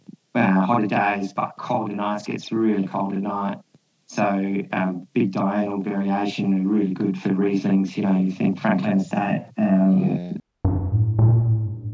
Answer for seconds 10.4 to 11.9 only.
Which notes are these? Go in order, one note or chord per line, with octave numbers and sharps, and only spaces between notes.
G2
A2
A#2
A2
G2